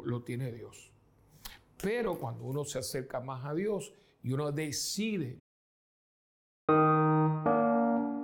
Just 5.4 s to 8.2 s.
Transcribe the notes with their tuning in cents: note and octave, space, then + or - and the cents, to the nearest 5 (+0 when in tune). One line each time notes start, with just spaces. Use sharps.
D#3 +0 A#4 +0 D#6 +0
A#3 +0 D4 -40 F#5 +0